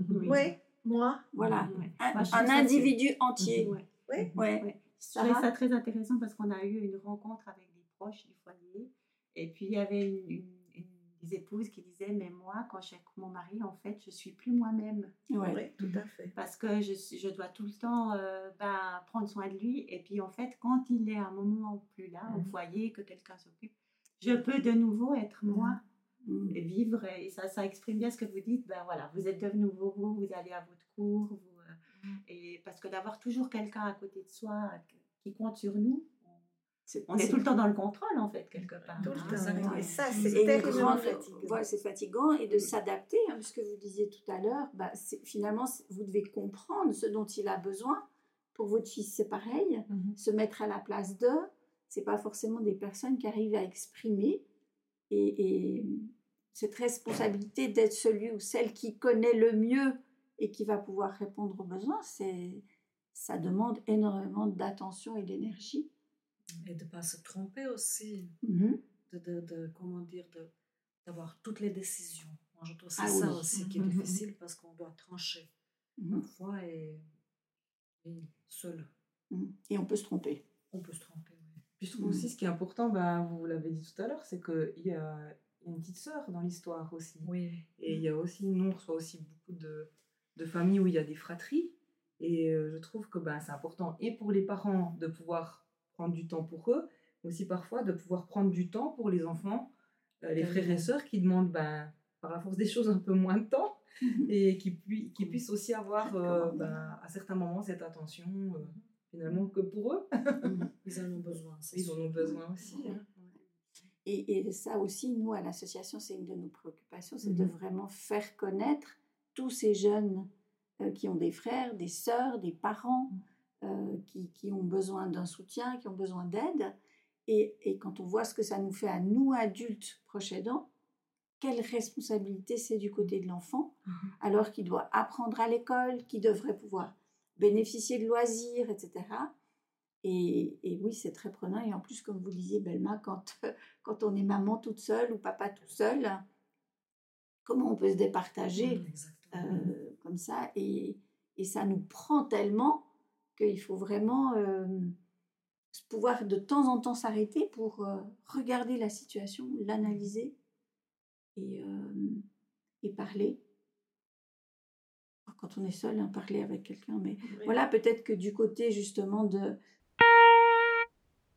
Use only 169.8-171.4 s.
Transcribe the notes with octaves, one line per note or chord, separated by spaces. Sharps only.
A#4